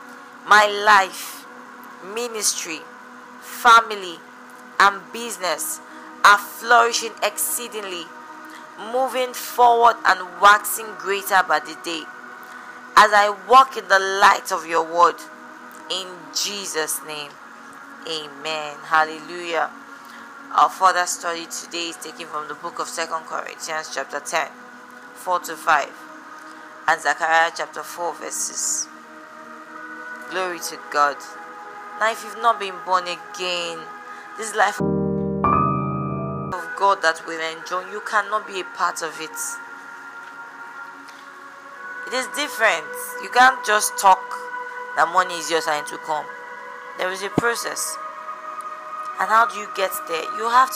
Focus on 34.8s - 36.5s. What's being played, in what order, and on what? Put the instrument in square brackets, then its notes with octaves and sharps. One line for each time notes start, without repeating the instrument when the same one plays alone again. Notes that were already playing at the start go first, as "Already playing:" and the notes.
Already playing: [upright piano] F2 D#3 G3 A#3
D6
D#6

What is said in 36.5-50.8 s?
of God that we'll enjoy, you cannot be a part of it. It is different. You can't just talk that money is yours and to come. There is a process. And how do you get there? You have